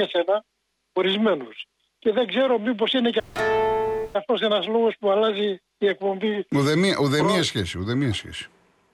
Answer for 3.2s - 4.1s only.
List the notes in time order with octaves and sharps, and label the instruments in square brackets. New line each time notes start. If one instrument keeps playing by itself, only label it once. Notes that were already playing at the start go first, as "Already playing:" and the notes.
[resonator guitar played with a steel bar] A#2 F#3 G#3 A3 A4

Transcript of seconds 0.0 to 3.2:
εσένα, ορισμένους. Και δεν ξέρω μήπως είναι και